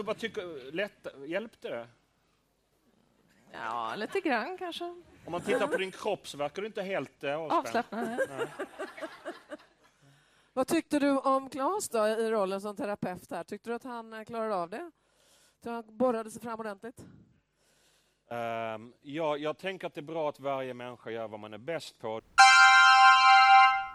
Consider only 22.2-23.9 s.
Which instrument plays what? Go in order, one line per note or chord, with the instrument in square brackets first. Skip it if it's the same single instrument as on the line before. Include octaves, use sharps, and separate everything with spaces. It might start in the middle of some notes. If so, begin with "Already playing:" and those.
[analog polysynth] G5 C6 E6 F6